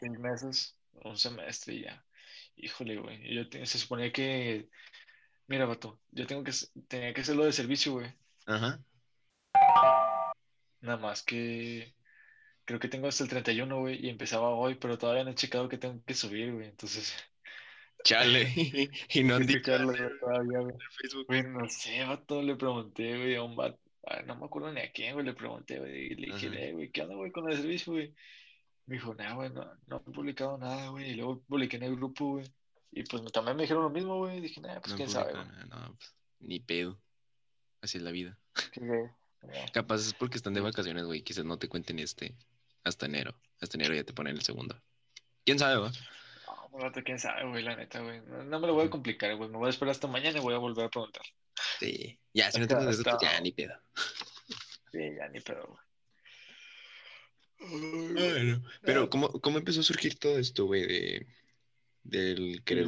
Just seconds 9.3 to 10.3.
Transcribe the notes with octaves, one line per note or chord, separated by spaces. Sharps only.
G5
F#5
A#5
D6
E5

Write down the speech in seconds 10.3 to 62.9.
Nada más que. Creo que tengo hasta el 31, güey, y empezaba hoy, pero todavía no he checado que tengo que subir, güey. Entonces, Chale. y no han dicho todavía, güey. en Facebook. Güey, no sé, vato, le pregunté, güey, a un vato. ah, no me acuerdo ni a quién, güey, le pregunté, güey, y le dije, güey, ¿qué onda, güey, con el servicio, güey? Me dijo, nah, güey, no, no he publicado nada, güey. Y luego publiqué en el grupo, güey. Y pues también me dijeron lo mismo, güey. Dije, nah, pues No quién sabe, güey. no, pues, ni pedo. Así es la vida. Capaz es porque están de vacaciones, güey. Quizás no te cuenten este hasta enero. Hasta enero ya te ponen el segundo. ¿Quién sabe, va? No, pues, quién sabe, güey, la neta, güey. No, no me lo voy a complicar, güey. Me voy a esperar hasta mañana y voy a volver a preguntar. Sí. Ya, si no te Hasta- pues hasta- ya, ni pedo. Sí, ya ni pedo, güey. Bueno, pero ¿cómo, cómo empezó a surgir todo esto, güey? De, del querer dibujo.